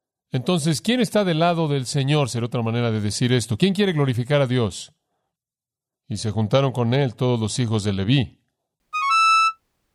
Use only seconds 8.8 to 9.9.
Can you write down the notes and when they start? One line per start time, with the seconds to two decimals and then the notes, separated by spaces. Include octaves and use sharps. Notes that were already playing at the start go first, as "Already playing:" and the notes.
8.94 D#6
9.02 C#6
9.10 E6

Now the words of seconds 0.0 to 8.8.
Entonces, ¿quién está del lado del Señor? Será otra manera de decir esto. ¿Quién quiere glorificar a Dios? Y se juntaron con él todos los hijos de Leví.